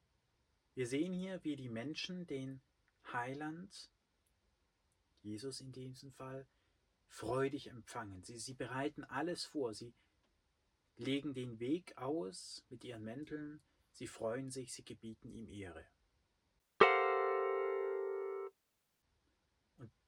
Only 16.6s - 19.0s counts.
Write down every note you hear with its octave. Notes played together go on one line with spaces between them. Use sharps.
G4 A4 A#4 C5 F5 F#5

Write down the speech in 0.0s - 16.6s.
Wir sehen hier, wie die Menschen den Heiland, Jesus in diesem Fall, freudig empfangen. Sie, sie bereiten alles vor, sie legen den Weg aus mit ihren Mänteln, sie freuen sich, sie gebieten ihm Ehre.